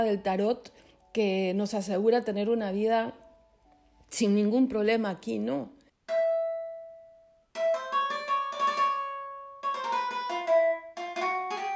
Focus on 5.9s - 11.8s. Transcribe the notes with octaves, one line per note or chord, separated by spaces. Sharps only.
E5
E5
C5
C#5
D5
C#5
D5
C#5
D5
C#5
C#5
C5
A#4
B4
B4
F4
E4
F4
F4
F#4
G#4
G4